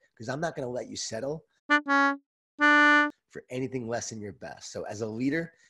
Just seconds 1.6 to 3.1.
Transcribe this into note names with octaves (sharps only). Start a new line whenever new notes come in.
D4
C#4
D4